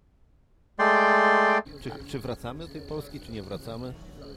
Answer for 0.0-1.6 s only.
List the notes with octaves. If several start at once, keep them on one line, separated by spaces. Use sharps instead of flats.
G#3 A3 D5 G5 C6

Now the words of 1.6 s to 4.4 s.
Czy, czy wracamy do tej Polski, czy nie wracamy?